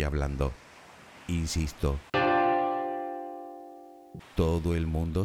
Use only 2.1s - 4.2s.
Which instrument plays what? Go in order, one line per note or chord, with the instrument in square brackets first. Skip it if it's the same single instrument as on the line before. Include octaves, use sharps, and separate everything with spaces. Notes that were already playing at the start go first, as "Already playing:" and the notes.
[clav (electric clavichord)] D4 F4 G4 C5 D5